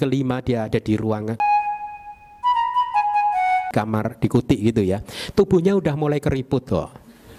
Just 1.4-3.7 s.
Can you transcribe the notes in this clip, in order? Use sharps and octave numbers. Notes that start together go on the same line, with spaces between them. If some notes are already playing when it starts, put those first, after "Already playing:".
Already playing: G#5
B5
A#5
B5
G#5
G#5
F#5